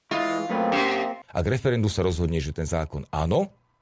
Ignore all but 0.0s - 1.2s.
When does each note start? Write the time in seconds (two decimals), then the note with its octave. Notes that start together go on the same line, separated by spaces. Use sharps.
0.11 G#3 E4 F4
0.23 E3
0.49 F#2 A3 A#3 C4 B4
0.72 F#2 G4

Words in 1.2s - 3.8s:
Ak referendum sa rozhodne, že ten zákon áno,